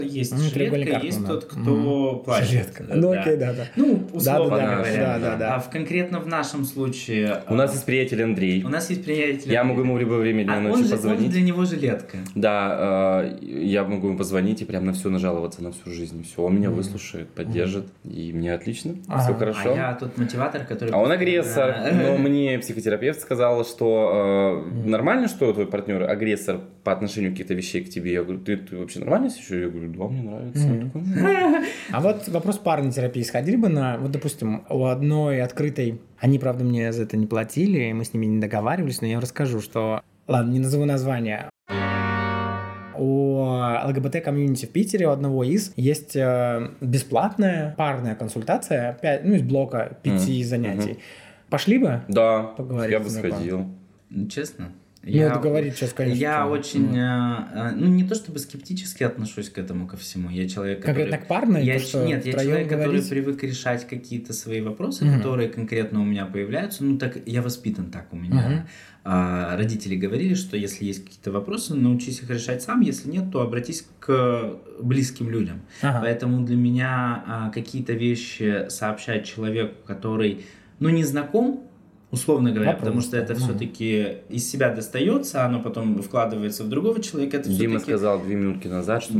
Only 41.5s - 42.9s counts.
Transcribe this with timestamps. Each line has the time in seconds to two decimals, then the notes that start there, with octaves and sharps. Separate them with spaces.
41.69 G2 G3 A#3 C#4 F#4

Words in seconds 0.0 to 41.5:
есть Ну, жилетка, есть тот, кто плачет. Жилетка. Да, Ну да. окей, да, да. Ну, условно Да, да, говоря. да, да, да. А в, конкретно в нашем случае... У нас есть приятель Андрей. У нас есть приятель. Я могу ему в любое время дня а и он ночи же, он позвонить. для него жилетка. Да, э, я могу ему позвонить и прям на все нажаловаться на всю жизнь. Все, он меня Мгм. выслушает, поддержит, и мне отлично, Ага. все А хорошо. А я тот мотиватор, который... А он агрессор. Но мне психотерапевт сказал, что э, нормально, что твой партнер агрессор по отношению каких-то вещей к тебе. Я говорю, ты, ты вообще нормально еще? Я говорю, да, мне нравится. Такой, «Ну». А вот вопрос парной терапии. Сходили бы на, вот, допустим, у одной открытой, они, правда, мне за это не платили, мы с ними не договаривались, но я расскажу, что Ладно, не назову название.